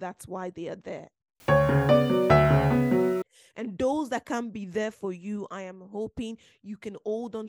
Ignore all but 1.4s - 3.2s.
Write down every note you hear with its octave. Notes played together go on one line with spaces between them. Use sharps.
D2 C#5
C#3
B3 D5
F#3
D2 E5
C#3
B3
F#3